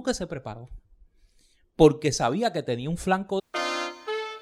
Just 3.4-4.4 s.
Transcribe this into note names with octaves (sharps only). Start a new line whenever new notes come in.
C4 D4 D#4 F4
A4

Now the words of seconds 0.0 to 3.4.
que se preparó. Porque sabía que tenía un flanco